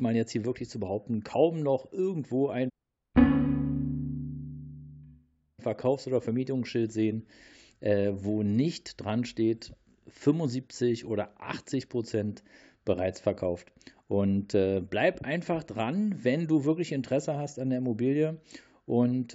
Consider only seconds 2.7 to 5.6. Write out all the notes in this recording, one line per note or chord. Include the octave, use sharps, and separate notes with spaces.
D2 B3 C#4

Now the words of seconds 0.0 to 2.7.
mal jetzt hier wirklich zu behaupten, kaum noch irgendwo ein